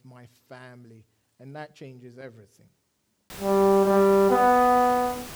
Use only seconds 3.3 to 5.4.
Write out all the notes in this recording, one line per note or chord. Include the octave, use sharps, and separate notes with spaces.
G3
G3
B3